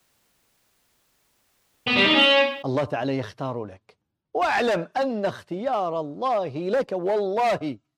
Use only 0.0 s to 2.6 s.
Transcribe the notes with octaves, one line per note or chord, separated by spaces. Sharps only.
B3
G3
D#4
C#4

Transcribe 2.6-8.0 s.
الله تعالى يختار لك. واعلم أن اختيار الله لك والله